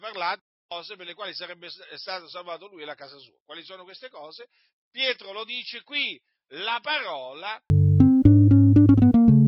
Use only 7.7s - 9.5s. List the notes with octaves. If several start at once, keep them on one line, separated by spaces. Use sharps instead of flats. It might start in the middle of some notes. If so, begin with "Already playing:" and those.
Already playing: G2 D3
C4
G#2 D4
C#4
D4
C#4
C4
B3
A#3
C#3 A3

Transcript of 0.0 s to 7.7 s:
parlato cose per le quali sarebbe stato salvato lui e la casa sua. Quali sono queste cose? Pietro lo dice qui, la parola